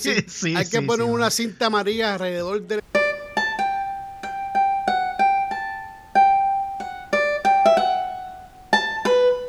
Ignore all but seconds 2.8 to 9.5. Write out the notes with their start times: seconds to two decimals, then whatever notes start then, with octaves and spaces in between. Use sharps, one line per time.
2.95 D5
3.37 A5
3.59 G5
4.23 G5
4.55 G5
4.88 F#5
5.19 G5
5.51 A5
6.15 G5
6.80 F#5
7.13 D5
7.45 G5
7.65 E5
7.77 F#5
8.73 A5
9.05 B4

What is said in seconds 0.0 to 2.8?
cin- Sí, hay que sí, poner sí, una cinta amarilla alrededor del